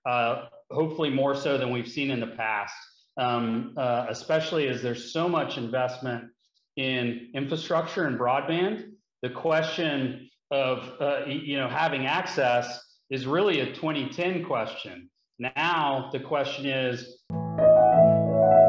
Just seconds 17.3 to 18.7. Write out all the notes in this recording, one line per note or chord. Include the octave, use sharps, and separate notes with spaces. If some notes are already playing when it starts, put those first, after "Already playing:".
Already playing: A2 E3
D#5
F#5
A2 E3 E5
C#5
E5
F#5
E5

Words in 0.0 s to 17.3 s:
uh, hopefully more so than we've seen in the past, um, uh, especially as there's so much investment in infrastructure and broadband. The question of uh, you know having access is really a 2010 question. Now the question is,